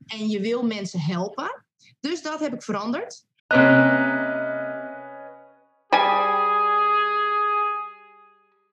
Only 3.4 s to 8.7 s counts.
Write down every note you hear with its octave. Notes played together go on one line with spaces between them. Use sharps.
C3 A#3 C#4 B4 D#5 A#5 F#6
G3 G#4 G#5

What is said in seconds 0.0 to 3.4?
En je wil mensen helpen. Dus dat heb ik veranderd.